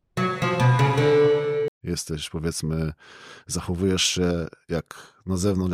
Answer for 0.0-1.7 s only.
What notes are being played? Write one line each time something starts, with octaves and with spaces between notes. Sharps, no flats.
F#3
F3
B2
C#3
D3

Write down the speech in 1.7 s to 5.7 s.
Jesteś, powiedzmy, zachowujesz się jak na zewnątrz,